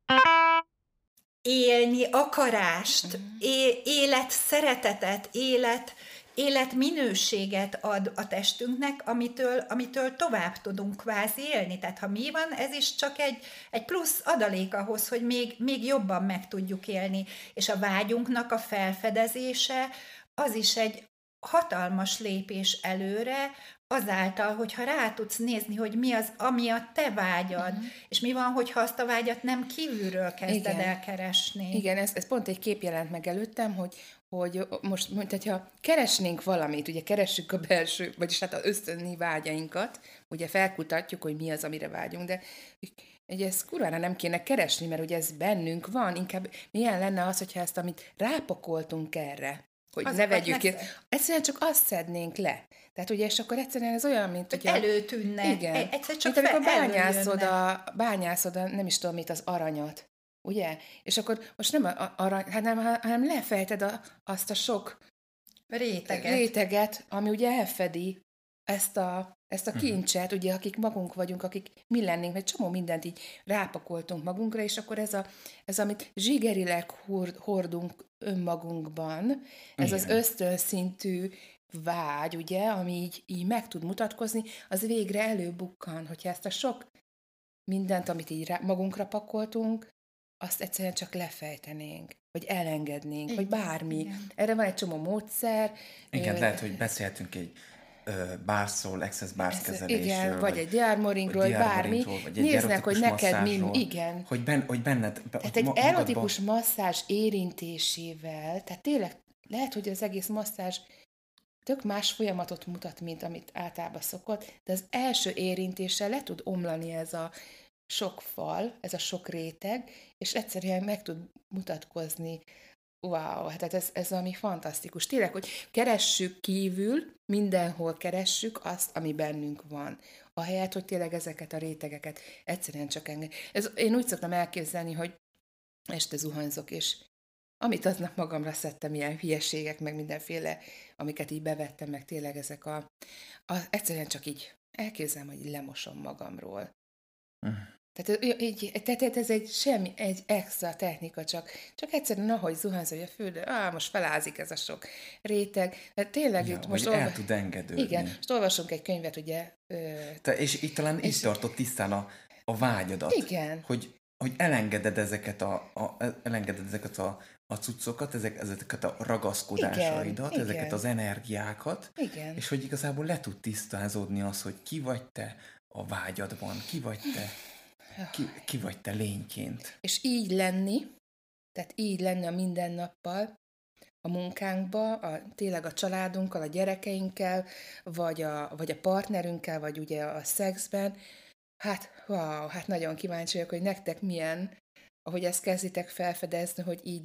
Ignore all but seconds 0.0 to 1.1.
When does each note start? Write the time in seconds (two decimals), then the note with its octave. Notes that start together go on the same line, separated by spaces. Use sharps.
0.10 C4
0.18 C5
0.25 E4